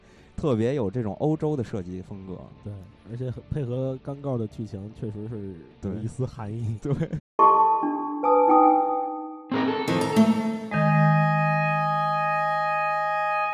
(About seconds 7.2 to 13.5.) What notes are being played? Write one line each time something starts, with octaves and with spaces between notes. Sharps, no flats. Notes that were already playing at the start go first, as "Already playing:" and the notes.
G4 A4 D#5 A5 C6 C#6
D4
B4 G#5 A5 D#6
D#4 B4 G5 G#5 D#6
C4 G#4 A#4
A4
F2 D#3 E3
A#5
A3
D#3 G#3 D#5 G#5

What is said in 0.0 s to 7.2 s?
特别有这种欧洲的设计风格。对，而且配合刚告的剧情，确实是有一丝寒意。对，